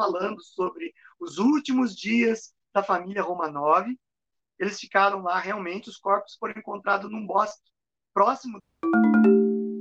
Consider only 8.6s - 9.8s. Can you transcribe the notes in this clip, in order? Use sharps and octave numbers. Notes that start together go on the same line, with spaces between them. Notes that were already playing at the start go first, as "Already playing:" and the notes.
E4
A3
D4
A3
G4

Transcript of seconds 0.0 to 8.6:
falando sobre os últimos dias da família Romanov. Eles ficaram lá realmente, os corpos foram encontrados num bosque próximo